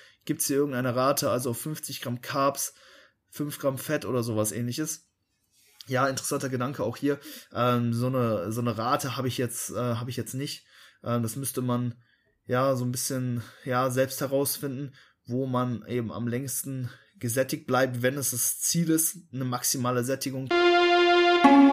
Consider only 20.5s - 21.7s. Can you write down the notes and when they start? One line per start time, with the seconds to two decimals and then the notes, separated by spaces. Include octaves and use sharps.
20.51 F4
21.44 C#4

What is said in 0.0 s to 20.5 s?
Gibt's hier irgendeine Rate, also 50 Gramm Carbs, 5 Gramm Fett oder sowas ähnliches? Ja, interessanter Gedanke auch hier. Ähm, so eine so eine Rate habe ich jetzt äh, habe ich jetzt nicht. Ähm, das müsste man ja so ein bisschen ja selbst herausfinden, wo man eben am längsten gesättigt bleibt, wenn es das Ziel ist, eine maximale Sättigung